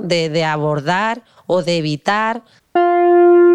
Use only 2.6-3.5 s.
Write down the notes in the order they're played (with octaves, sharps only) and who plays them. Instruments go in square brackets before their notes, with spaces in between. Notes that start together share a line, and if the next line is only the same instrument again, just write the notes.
[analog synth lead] F4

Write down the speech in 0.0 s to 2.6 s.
de, abordar o de evitar